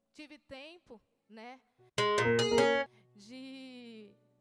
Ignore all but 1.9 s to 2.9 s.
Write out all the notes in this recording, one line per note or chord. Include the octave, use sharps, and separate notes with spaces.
G#3
A#2
A#3 A#4
G#4
A#3 A#4
C#4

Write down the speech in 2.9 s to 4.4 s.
de